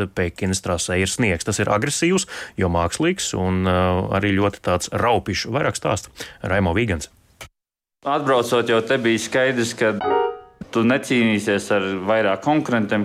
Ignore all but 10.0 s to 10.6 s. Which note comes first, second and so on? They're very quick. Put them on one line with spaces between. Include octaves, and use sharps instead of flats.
F#5 G#4 G4 A#4